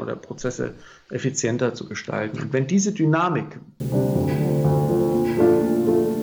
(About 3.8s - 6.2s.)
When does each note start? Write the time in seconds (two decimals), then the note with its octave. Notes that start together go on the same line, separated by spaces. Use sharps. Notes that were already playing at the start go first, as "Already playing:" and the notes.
Already playing: D2 C3 G3 D4
3.92 C3 G3 D4 G4
4.15 D2
4.40 D3 F3 C4
4.65 D2
4.88 D3 F3 C4
5.13 A#2
5.37 F3 A3 D4 F4
5.61 A#2
5.86 F3 A3 D4 F4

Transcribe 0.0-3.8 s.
oder Prozesse effizienter zu gestalten. Und wenn diese Dynamik,